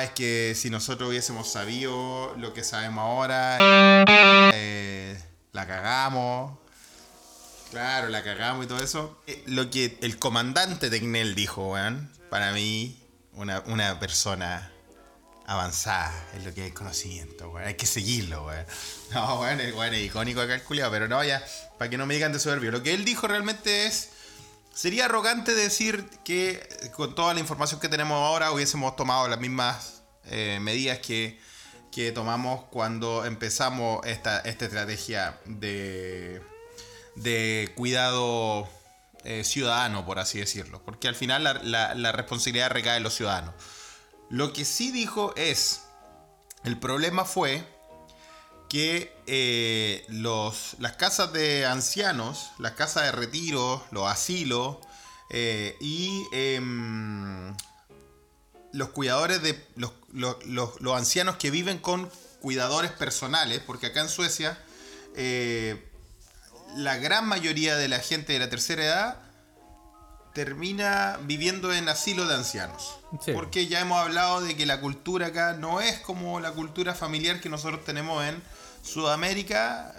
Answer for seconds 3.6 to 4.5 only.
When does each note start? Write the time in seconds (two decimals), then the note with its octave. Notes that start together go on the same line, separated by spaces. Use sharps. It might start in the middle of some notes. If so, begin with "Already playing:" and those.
Already playing: G3
4.08 G#3
4.23 G3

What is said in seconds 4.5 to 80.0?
eh, la cagamos. Claro, la cagamos y todo eso. Eh, lo que el comandante Tecnel dijo, weón, para mí, una, persona avanzada en lo que es conocimiento, weón. Hay que seguirlo, weón. No, weón, es, es icónico acá el culiado, pero no, ya, para que no me digan de soberbio. Lo que él dijo realmente es. Sería arrogante decir que con toda la información que tenemos ahora hubiésemos tomado las mismas eh, medidas que, tomamos cuando empezamos esta, esta estrategia de, de cuidado eh, ciudadano, por así decirlo. Porque al final la, responsabilidad recae en los ciudadanos. Lo que sí dijo es, el problema fue que eh, los, las casas de ancianos, las casas de retiro, los asilos y em, los cuidadores de los, los, ancianos que viven con cuidadores personales, porque acá en Suecia eh, la gran mayoría de la gente de la tercera edad termina viviendo en asilo de ancianos. Sí. Porque ya hemos hablado de que la cultura acá no es como la cultura familiar que nosotros tenemos en Sudamérica